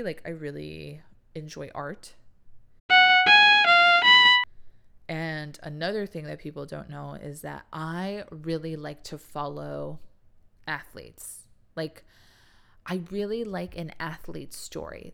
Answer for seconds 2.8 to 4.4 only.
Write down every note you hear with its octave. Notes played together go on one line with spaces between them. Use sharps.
F#5
G#5
F5
B5